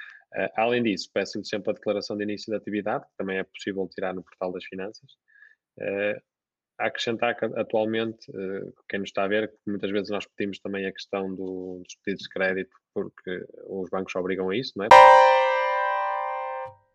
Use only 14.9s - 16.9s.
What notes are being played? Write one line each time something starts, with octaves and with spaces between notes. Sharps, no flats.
C5 D5 G5 A#5 B5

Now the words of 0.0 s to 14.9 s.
Uh, além disso, peço-lhe sempre a declaração de início de atividade, que também é possível tirar no portal das finanças. Uh, a acrescentar que atualmente, uh, quem nos está a ver, muitas vezes nós pedimos também a questão do, dos pedidos de crédito, porque os bancos obrigam a isso, não é?